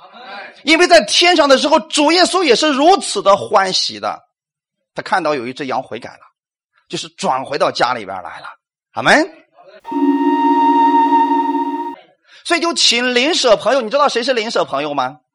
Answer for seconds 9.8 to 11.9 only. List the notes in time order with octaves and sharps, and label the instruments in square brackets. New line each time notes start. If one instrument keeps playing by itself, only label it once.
[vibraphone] C#4 D4 F4 [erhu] A#5